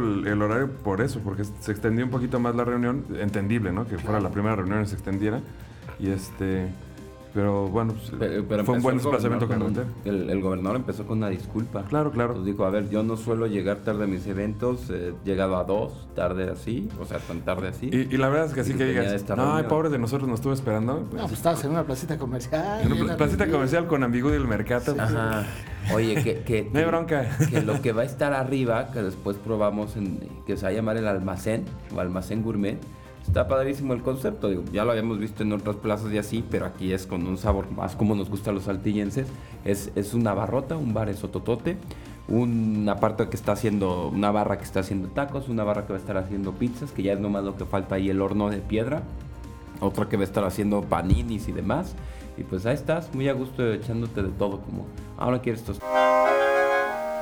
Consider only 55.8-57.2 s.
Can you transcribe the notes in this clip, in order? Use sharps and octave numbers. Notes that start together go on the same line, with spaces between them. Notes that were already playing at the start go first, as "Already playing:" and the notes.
Already playing: C4 D#4 G4
F5 G5
C#4 F4 G#4 E5 F#5
F5 G5
F#5 G#5
F#5 G#5
A#3 D#4 G4